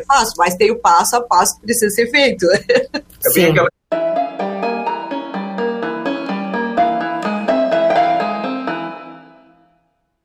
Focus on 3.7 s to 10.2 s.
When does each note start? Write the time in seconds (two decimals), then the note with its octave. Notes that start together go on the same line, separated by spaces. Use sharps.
3.92 E3 E5
4.16 C#4 F5
4.39 G3 G5
4.63 A#3 G#5
4.86 E3 A#5
5.11 C#4
5.34 G3
5.58 A#3
5.82 E3
6.06 C#4
6.29 G3
6.54 A#3
6.77 E3 F5
7.01 E3
7.25 G#3
7.48 C4 E5
7.71 E3 E5
7.90 G5
7.95 E3 F5
8.20 G#3
8.44 C4
8.67 E3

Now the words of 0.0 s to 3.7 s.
fácil, mas tem o passo a passo que precisa ser feito. É bem aquela